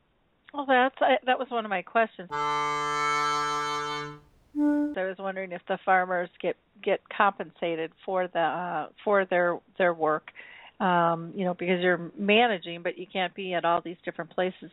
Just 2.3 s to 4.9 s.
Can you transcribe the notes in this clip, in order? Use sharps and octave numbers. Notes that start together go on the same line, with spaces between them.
D3 A4
D4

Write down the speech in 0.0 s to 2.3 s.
Well, that's I, that was one of my questions.